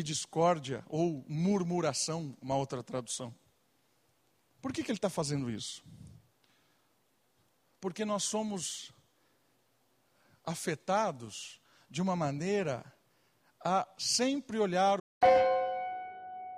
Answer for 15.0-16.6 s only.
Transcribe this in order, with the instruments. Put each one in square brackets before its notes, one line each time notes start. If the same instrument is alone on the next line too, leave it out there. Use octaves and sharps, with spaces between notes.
[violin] C5 [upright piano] F#5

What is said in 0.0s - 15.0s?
discórdia, ou murmuração, uma outra tradução. Por que, que ele está fazendo isso? Porque nós somos afetados de uma maneira a sempre olhar